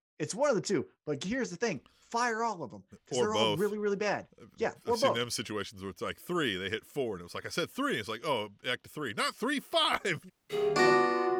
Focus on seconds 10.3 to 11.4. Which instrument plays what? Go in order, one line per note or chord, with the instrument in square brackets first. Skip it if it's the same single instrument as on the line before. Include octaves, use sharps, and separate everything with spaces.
[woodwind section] C2 D#3 A#3 [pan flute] G#4
[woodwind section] B3 [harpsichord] D4 A#5 [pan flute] F4 [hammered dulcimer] F#4